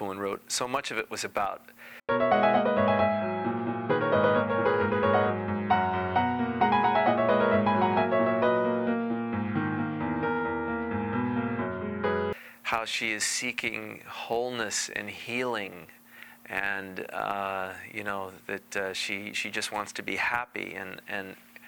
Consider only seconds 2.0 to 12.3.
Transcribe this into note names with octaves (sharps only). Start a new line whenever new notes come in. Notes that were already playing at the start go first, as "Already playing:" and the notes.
B2 A#4 C#5
C#5 E5
G#3 D#5 F#5
E5 G#5
A#3 D#5 F#5
B4 D#5
G#2 C#5 E5
E5 G#5
G#2 E5 G#5
F#3
A#2
A#2
D#3 G#4 B4
A#4 C#5
G#2 B4 D#5
B4 D#5
A#3 A#4 C#5
A#4 C#5
A#2
G#4 B4
G#2 A#4
G#4 B4
G#2 A#4 C#5
D#5 F#5
F#3
G#2
F#2 F#5 A#5
F#2
B2 F#5 A#5
A#3
G#3 F#5 A#5
G#5 B5
G#3 F#5 A#5
E5 G#5
A#2 D#5 F#5
C#5 E5
G#3 B4 D#5
A#4 C#5
G#2 C#5 E5
G#5 B5
F#3
F#5 A#5
A#3 E5 G#5
C#5 E5
A#2
C#5 E5
F#3 B4 D#5
A#3
A#3
A#2
G#2
D#3
A#3
E2
E2 A#4
E2
A#3
G#2
B2
A#3
F#2
G#3
F#2 G#4 B4